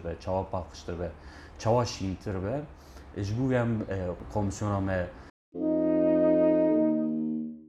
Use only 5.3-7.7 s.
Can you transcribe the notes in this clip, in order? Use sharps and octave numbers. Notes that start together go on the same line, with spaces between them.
F2 D#4
D#2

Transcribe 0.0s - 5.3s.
be, çawa paqiştir be, çawa şîntir be. E, ji bo em komisyona me